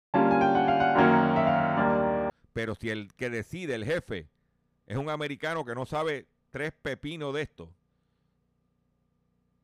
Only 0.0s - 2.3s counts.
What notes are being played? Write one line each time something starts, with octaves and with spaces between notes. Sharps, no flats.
D3 G3 A#3 C#4 F4 A5
G#5
G5
F#5
F5
F#5
F#2 D#3 F#3 A#3 C#4
E5
F5
E5
D#2 D#3 G3 A#3 D4 D5